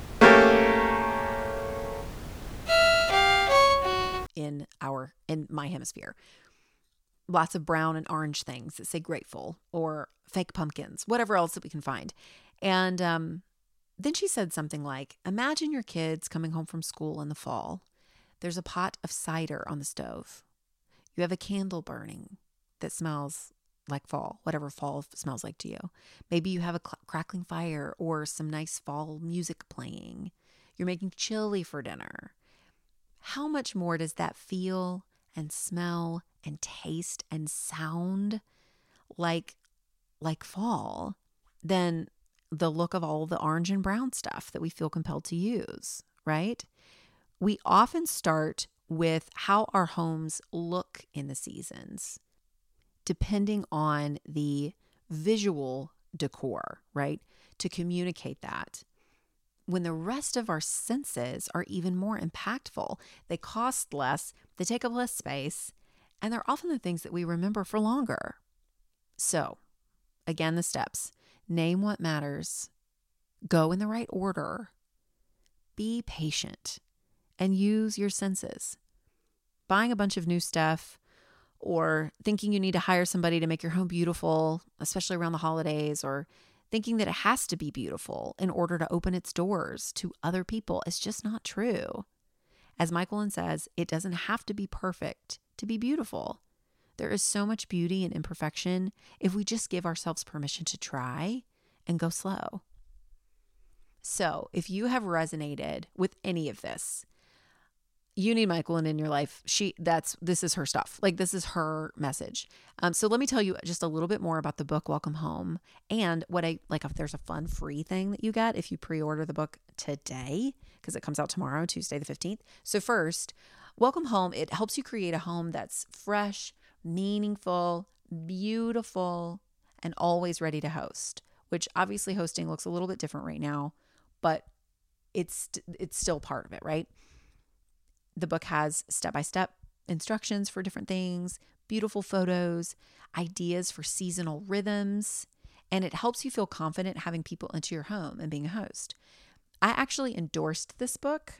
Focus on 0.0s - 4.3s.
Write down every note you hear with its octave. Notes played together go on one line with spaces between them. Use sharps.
A3 A#3 C#4 G4 A4 A#4
E5 F6
G4 F5
C#5 C#6
F#4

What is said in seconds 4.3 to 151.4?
in our in my hemisphere lots of brown and orange things that say grateful or fake pumpkins, whatever else that we can find. And um, then she said something like Imagine your kids coming home from school in the fall. There's a pot of cider on the stove. You have a candle burning that smells like fall, whatever fall smells like to you. Maybe you have a cl- crackling fire or some nice fall music playing. You're making chili for dinner. How much more does that feel and smell and taste and sound like like fall than the look of all the orange and brown stuff that we feel compelled to use, right? We often start with how our homes look in the seasons, depending on the visual decor, right? To communicate that. When the rest of our senses are even more impactful, they cost less, they take up less space, and they're often the things that we remember for longer. So, again, the steps name what matters, go in the right order, be patient, and use your senses. Buying a bunch of new stuff or thinking you need to hire somebody to make your home beautiful, especially around the holidays, or thinking that it has to be beautiful in order to open its doors to other people is just not true. As Myquillyn says, it doesn't have to be perfect to be beautiful. There is so much beauty and imperfection if we just give ourselves permission to try and go slow. So, if you have resonated with any of this, you need Myquillyn in your life. She that's this is her stuff. Like this is her message. Um, so let me tell you just a little bit more about the book Welcome Home and what I like. If there's a fun free thing that you get if you pre-order the book today because it comes out tomorrow, Tuesday the fifteenth. So first, Welcome Home it helps you create a home that's fresh, meaningful, beautiful, and always ready to host. Which obviously hosting looks a little bit different right now, but it's it's still part of it, right? The book has step by step instructions for different things, beautiful photos, ideas for seasonal rhythms, and it helps you feel confident having people into your home and being a host. I actually endorsed this book.